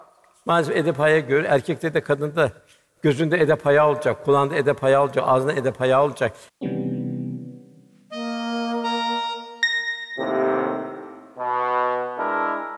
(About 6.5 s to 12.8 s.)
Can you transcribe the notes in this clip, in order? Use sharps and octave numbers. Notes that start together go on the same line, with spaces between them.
C3 D#3 E3 G3 B3 C#4
A#3 D#5
A#4 A#5
A#6
D#2 A2 C3
B2
G#3 D4 E4 A#4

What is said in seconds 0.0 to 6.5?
Maalesef edep haya göre erkekte de kadında gözünde edep haya olacak, kulağında edep haya olacak, ağzında edep haya olacak,